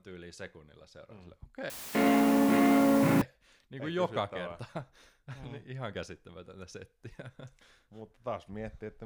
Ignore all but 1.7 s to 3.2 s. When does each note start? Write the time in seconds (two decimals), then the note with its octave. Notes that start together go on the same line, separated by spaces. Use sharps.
1.95 A3 C#4 F4
2.48 A3 C#4 F4
3.02 C#3 E3 G3 B3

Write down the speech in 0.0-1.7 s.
tyyliin sekunnilla seuraavalle. Mm. Okei,